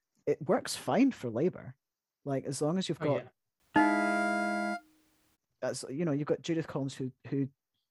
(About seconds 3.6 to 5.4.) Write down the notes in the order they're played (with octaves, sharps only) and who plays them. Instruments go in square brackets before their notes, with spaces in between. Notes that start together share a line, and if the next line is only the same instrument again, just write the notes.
[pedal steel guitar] G#3 E4 [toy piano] D#4 [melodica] F5